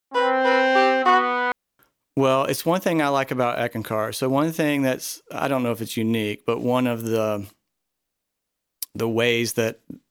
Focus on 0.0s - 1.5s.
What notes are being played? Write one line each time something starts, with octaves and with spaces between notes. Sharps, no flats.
C4 B4
B4
G4
B3 F#4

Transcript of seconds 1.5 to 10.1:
Well, it's one thing I like about Eckankar. So one thing that's I don't know if it's unique, but one of the the ways that